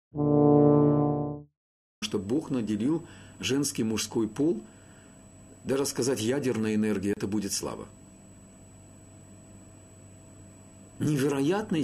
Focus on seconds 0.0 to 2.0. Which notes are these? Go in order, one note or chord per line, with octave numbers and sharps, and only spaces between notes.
D#2 A#2 D3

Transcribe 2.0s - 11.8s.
что Бог наделил женский мужской пол, даже сказать ядерная энергия, это будет слава. Невероятной